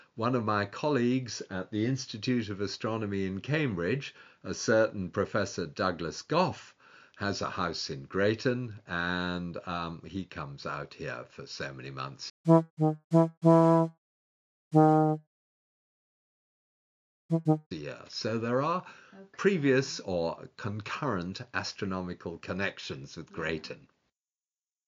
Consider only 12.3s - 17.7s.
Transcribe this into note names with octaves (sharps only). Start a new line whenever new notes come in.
E3
D#3
E3
E3
D#3
E3
D#3